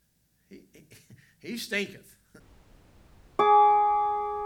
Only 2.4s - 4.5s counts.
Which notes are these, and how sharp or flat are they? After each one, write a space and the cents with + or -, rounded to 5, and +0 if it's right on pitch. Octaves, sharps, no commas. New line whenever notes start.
G#4 +0 D6 -20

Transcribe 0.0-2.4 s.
he, he, stinketh.